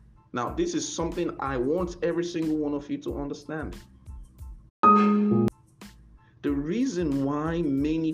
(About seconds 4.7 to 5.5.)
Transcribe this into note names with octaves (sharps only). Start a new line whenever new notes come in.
G#3 D#6
A#2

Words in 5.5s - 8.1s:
The reason why many